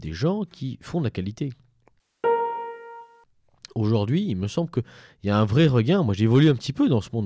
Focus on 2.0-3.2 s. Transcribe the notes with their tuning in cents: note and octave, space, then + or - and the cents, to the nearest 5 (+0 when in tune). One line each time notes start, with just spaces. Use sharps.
A#4 -5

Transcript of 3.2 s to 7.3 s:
Aujourd'hui, il me semble qu'il y a un vrai regain. Moi, j'évolue un petit peu dans ce monde